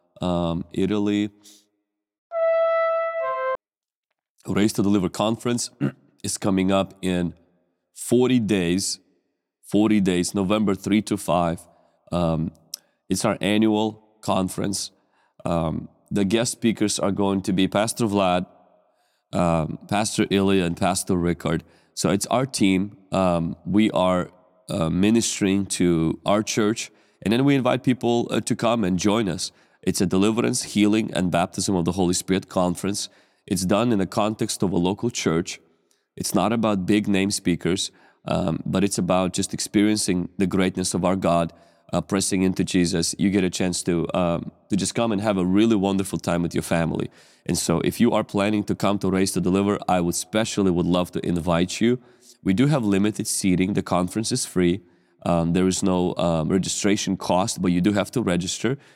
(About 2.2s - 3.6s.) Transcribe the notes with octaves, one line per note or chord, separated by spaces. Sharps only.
E5
C5